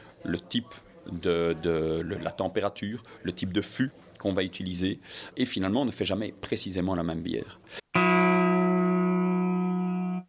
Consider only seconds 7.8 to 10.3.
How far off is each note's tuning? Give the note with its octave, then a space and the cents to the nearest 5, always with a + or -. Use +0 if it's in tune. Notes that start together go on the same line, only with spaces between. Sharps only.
F#3 -35 E4 -5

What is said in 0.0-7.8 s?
le type de, de la température, le type de fût qu'on va utiliser, et finalement on ne fait jamais précisément la même bière.